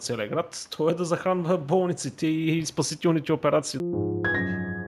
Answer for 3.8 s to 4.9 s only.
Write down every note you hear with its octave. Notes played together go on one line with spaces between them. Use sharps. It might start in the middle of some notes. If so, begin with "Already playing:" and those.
Already playing: F3
G#2
G#6
F#2 A#6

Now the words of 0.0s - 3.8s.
целия град, то е да захранва болниците и спасителните операции,